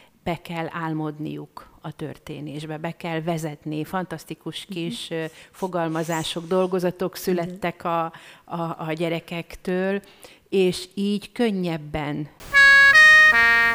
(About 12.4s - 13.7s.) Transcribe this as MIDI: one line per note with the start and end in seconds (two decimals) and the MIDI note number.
12.54 12.90 73
12.93 13.33 75
13.33 13.72 58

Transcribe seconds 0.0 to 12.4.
be kell álmodniuk a történésbe, be kell vezetni. Fantasztikus mhm. kis uh-huh. fogalmazások, dolgozatok születtek a, a, a gyerekektől, és így könnyebben